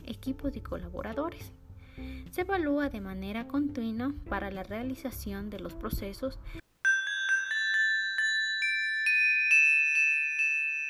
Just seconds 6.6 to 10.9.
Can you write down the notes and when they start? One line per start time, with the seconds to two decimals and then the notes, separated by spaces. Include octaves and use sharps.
6.85 G6
7.07 G#6
7.29 G6
7.51 A6
7.74 A6
8.18 A6
8.62 D7
9.06 D#7
9.51 E7
9.95 E7
10.39 E7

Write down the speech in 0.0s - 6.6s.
equipos y colaboradores. Se evalúa de manera continua para la realización de los procesos